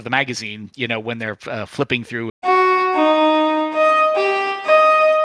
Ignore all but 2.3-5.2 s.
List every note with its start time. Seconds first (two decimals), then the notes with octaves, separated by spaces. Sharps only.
2.44 F#4
2.95 D#4
3.74 D#5
4.16 G4
4.65 D#5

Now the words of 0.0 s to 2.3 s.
of the magazine, you know, when they're uh, flipping through